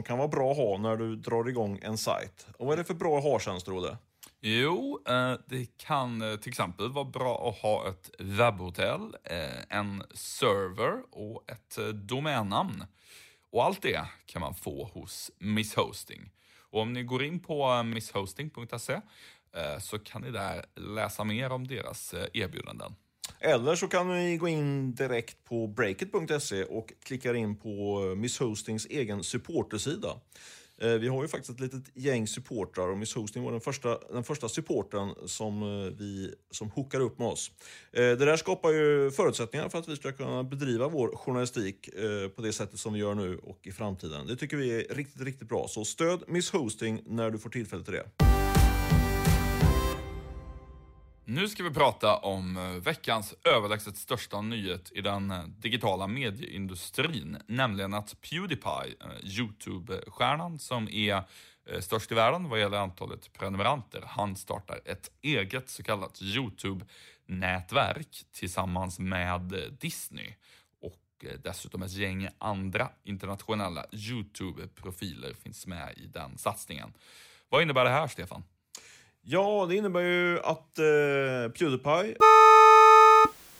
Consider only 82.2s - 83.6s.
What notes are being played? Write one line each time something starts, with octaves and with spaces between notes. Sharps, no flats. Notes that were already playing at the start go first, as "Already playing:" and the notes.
A4 D#6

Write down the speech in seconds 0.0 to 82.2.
kan vara bra att ha när du drar igång en sajt. Och vad är det för bra ha-tjänster, Olle? Jo, eh, det kan eh, till exempel vara bra att ha ett webbhotell, eh, en server och ett domännamn. Och allt det kan man få hos Miss Hosting. Och om ni går in på misshosting.se så kan ni där läsa mer om deras erbjudanden. Eller så kan ni gå in direkt på breakit.se och klicka in på Miss Hostings egen supportersida. Eh, vi har ju faktiskt ett litet gäng supportrar och Miss Hosting var den första, den första supporten som, eh, vi, som hookar upp med oss. Eh, det där skapar ju förutsättningar för att vi ska kunna bedriva vår journalistik på det sättet som vi gör nu och i framtiden. Det tycker vi är riktigt, riktigt bra. Så stöd Miss Hosting när du får tillfälle till det. Nu ska vi prata om eh, veckans överlägset största nyhet i den eh, digitala medieindustrin, nämligen att Pewdiepie, eh, Youtube-stjärnan som är störst i världen vad gäller antalet prenumeranter, han startar ett eget så kallat Youtube-nätverk tillsammans med Disney och dessutom ett gäng andra internationella Youtube-profiler finns med i den satsningen. Vad innebär det här, Stefan? Ja, det innebär ju att eh, Pewdiepie